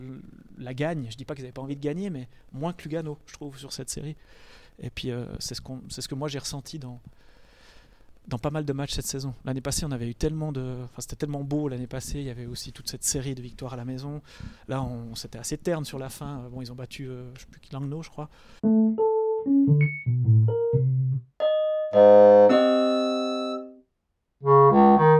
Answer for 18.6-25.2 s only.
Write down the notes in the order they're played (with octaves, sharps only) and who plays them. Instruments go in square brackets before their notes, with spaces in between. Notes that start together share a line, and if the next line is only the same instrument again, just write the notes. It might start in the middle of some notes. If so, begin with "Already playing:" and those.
[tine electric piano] A3
A4
C#4
D3
C#7
B2
A2
A#4
C3
[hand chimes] D#5
[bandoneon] G#2 [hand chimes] D#5
[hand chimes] C4 G4 D#5 [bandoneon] E6
[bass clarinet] C#3
C#2
D#3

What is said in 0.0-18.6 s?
la gagne. Je dis pas qu'ils n'avaient pas envie de gagner, mais moins que Lugano, je trouve, sur cette série. Et puis euh, c'est ce que moi j'ai ressenti dans dans pas mal de matchs cette saison. L'année passée, on avait eu tellement de, enfin c'était tellement beau l'année passée. Il y avait aussi toute cette série de victoires à la maison. Là, on c'était assez terne sur la fin. Bon, ils ont battu, euh, je sais plus qui Langnau, je crois.